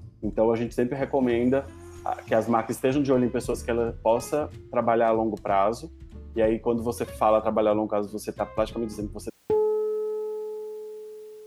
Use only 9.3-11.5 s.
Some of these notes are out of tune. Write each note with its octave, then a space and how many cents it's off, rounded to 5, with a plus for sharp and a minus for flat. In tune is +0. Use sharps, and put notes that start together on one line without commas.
A4 -45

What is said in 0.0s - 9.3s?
Então a gente sempre recomenda ah, que as marcas estejam de olho em pessoas que ela possa trabalhar a longo prazo. E aí, quando você fala trabalhar a longo prazo, você está praticamente dizendo que você